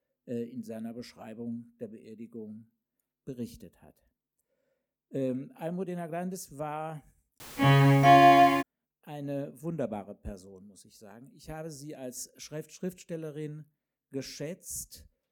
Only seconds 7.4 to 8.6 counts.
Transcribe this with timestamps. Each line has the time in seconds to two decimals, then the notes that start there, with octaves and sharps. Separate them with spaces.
7.58 C#3 C#4
8.03 C#4 F4 F5